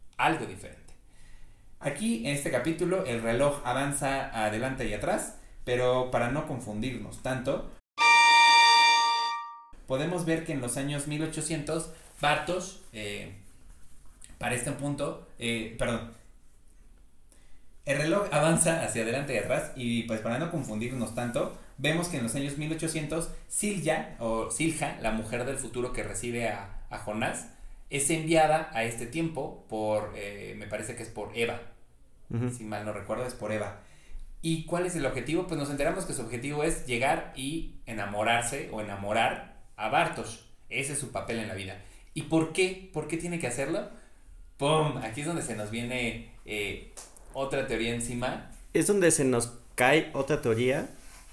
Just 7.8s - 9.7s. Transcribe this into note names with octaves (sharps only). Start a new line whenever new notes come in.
A#5 D6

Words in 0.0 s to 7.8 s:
algo diferente. Aquí en este capítulo el reloj avanza adelante y atrás, pero para no confundirnos tanto,